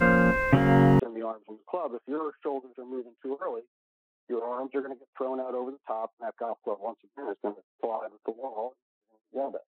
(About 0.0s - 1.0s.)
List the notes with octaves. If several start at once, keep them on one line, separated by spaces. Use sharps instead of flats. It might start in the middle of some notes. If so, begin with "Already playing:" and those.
Already playing: F3 A#3 C#4 C5
C#3 F#3 A#3